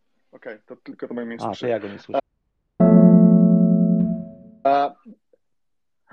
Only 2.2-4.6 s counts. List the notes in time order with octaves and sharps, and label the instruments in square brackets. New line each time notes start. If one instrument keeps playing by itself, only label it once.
[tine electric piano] F3 F#3 A3 B3 C#5 E5